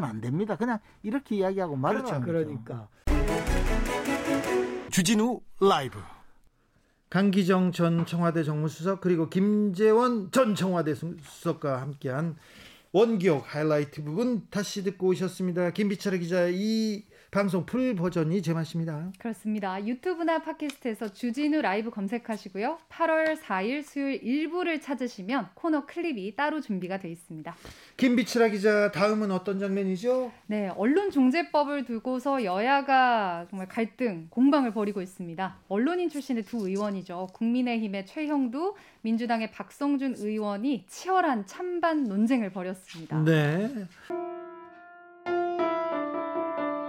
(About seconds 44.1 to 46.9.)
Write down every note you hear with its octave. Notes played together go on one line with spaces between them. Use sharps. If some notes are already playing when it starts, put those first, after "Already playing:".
Already playing: E4 F4
F4
E4
D4
E4
E4
D4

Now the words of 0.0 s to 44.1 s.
안 됩니다. 그냥 이렇게 이야기하고 말을 그렇죠. 그러니까. 주진우 라이브. 강기정 전 청와대 정무수석 그리고 김재원 전 청와대 수석과 함께한 원기옥 하이라이트 부분 다시 듣고 오셨습니다. 김빛이라 기자 이 방송 full 버전이 제맛입니다. 그렇습니다. 유튜브나 팟캐스트에서 주진우 라이브 검색하시고요. 8월 4일 수요일 일부를 찾으시면 코너 클립이 따로 준비가 되어 있습니다. 김빛이라 기자 다음은 어떤 장면이죠? 네, 언론 중재법을 두고서 여야가 정말 갈등, 공방을 벌이고 있습니다. 언론인 출신의 두 의원이죠. 국민의힘의 최형두, 민주당의 박성준 의원이 치열한 찬반 논쟁을 벌였습니다. 네.